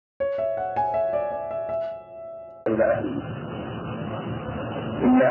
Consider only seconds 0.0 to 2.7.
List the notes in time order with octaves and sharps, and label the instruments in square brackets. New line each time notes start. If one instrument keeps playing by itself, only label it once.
[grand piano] C#5
E5
F#5
G#5
E5
D5
D5
E5
E5